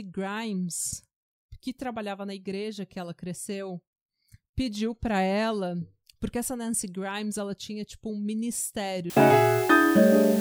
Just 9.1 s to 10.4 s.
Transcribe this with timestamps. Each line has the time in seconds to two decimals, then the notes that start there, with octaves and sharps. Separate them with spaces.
9.16 C#3 A3 D#4 F#4 E5 F#5 G#5 E7
9.30 A#2 G#4 E5
9.69 D4 E4 G#4 D#6 G6 A6
9.95 G3 A3 C#5 D#5
10.12 D4 G#4